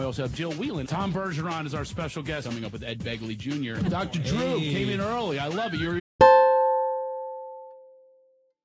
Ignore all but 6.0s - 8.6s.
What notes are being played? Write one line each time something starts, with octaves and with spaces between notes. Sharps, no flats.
C5 A5